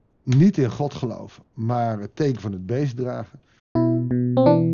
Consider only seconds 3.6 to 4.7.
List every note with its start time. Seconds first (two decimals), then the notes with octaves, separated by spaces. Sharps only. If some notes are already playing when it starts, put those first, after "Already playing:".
3.75 B2 E4
4.11 B2
4.37 C4
4.46 E3 D4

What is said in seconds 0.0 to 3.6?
niet in God geloven, maar het teken van het beest dragen.